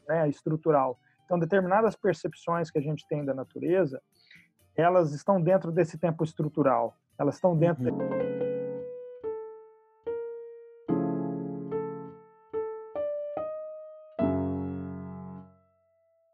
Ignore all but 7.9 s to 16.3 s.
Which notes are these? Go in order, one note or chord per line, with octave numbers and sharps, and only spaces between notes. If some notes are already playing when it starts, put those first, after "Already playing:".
Already playing: C#3 F#3 A3 C4 D#4
C5
C5
B4
B4
A4
A#4
C#3 F3 A3 C#4 E4 G#4
A4
A4
D5
D#5
F#2 C#3 F#3 E5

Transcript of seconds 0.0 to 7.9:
né? Estrutural. Então, determinadas percepções que a gente tem da natureza, elas estão dentro desse tempo estrutural, elas estão dentro uhum.